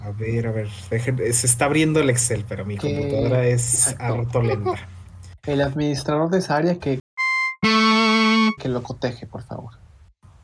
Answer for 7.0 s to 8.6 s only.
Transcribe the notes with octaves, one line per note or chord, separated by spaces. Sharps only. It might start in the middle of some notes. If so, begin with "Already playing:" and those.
C6
A3 C#6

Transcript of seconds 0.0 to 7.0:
A ver, a ver, dejen- se está abriendo el Excel, pero mi computadora es exacto. harto lenta. El administrador de esa área que,